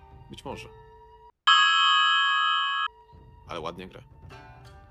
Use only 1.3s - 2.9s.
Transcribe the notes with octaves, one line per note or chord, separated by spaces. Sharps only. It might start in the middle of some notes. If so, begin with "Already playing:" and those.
C#6 D#6 E6 G#6 F#7 G7